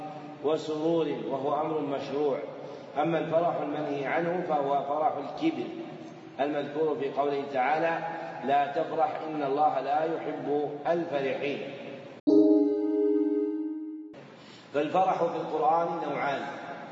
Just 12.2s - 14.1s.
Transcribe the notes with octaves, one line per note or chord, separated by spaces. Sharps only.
D4 D#4 G#4